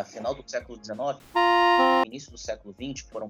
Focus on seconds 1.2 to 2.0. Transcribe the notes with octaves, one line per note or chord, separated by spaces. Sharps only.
F4 A#5
C4